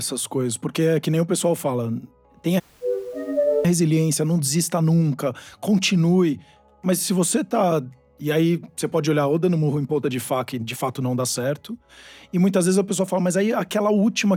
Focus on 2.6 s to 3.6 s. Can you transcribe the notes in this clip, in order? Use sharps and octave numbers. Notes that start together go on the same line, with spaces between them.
G4 B4
C#4 D#5
D5
A4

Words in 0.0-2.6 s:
essas coisas? Porque é que nem o pessoal fala, tenha